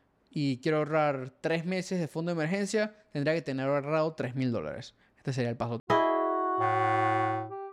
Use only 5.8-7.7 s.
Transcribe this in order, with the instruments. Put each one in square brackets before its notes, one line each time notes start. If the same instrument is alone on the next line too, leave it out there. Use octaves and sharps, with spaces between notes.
[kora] E4 G#4 D#5 [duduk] F#4
[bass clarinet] A2
[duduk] G4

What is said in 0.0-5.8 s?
y quiero ahorrar 3 meses de fondo de emergencia, tendría que tener ahorrado 3 mil dólares. Este sería el paso